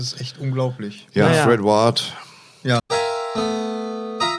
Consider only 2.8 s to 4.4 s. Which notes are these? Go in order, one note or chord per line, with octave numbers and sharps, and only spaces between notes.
G4 A#4 E5 F5 G#5 C6
A3 B3
F4 E5 A#5 D#6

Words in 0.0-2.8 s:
Das ist echt unglaublich. Ja, Naja. Fred Ward, Ja.